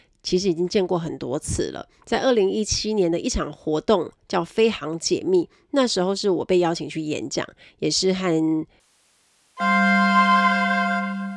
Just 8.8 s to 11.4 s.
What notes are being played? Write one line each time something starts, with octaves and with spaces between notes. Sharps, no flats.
G3 C5 F5 C6